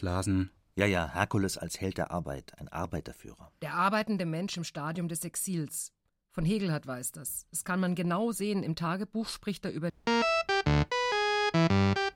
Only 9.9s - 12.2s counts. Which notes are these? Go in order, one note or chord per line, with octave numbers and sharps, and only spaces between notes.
A#3
E5
G4
D2
B4
G#4
E3
G2
G4